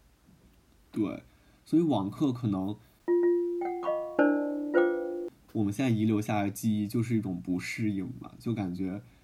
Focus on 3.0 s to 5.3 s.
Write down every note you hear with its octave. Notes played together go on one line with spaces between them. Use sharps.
F4
F4
F#5 G5
D#5 F5 B5 C#6 D6
D4 E4 A#4 C5 D5 A5
F4 B4 C5 F5 G5 D6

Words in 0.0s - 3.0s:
对，所以网课可能